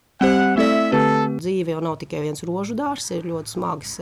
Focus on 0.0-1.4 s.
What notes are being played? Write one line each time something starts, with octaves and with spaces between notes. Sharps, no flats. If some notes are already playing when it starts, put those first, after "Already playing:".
G3 C4 G4 C5 F#5
A3 C4 E4 A4 D5 E5
D3 A3 C4 G4 A4 B4